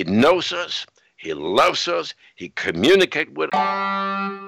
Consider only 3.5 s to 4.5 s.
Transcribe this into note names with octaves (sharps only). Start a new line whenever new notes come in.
G3 F#5 A5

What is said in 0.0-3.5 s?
knows us. He loves us. He communicates with